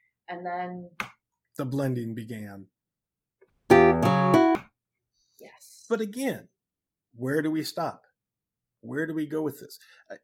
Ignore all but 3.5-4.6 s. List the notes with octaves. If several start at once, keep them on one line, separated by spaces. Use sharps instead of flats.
E2 F4 G4
C#3 F#3
E4 F#4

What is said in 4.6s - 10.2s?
Yes. But again, where do we stop? Where do we go with this?